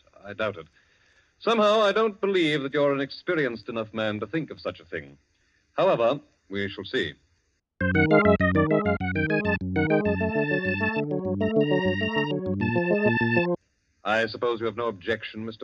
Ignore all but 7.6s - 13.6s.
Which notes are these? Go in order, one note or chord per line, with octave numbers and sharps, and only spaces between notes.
F#2 C5
D#3 F#5
G#3 F5
F#2 E5
F#2 D#5
D#3 D5
G#3 E5
F#2 F5
F#2 F#5
D#3 G5
G#3 G#5
F#2 A5
F#2
D#3 F#5
G#3 G5
F#2 A5
A3
D3
F#3
G2
A3
D3
F#3
G2
A3 A#5
D3 A#5
F#3
G2
A3
D3
F#3
G2
A#2 A5
F3
G#3
A#2
A#2
F3